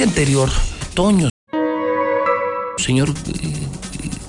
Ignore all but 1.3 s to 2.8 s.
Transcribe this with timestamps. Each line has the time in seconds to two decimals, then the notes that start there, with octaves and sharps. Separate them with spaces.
1.53 D#4 B4 C#5
2.26 D6 E6 B6